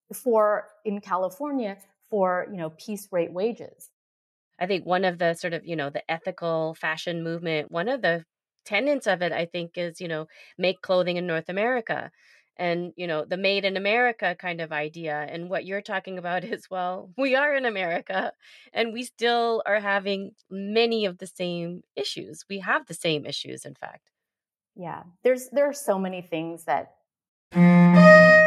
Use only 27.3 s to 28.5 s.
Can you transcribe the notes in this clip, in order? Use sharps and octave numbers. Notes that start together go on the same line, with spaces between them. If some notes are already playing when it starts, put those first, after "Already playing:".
F3
D#5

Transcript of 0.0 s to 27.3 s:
for in California for, you know, piece rate wages. I think one of the sort of, you know, the ethical fashion movement, one of the tenets of it, I think, is, you know, make clothing in North America and, you know, the made in America kind of idea. And what you're talking about is, well, we are in America and we still are having many of the same issues. We have the same issues, in fact. Yeah. There's, there are so many things that